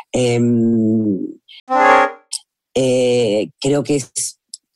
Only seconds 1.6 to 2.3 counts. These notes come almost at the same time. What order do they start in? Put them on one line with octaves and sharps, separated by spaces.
C4 D4 G#4 C#5 A#4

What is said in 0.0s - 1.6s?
em,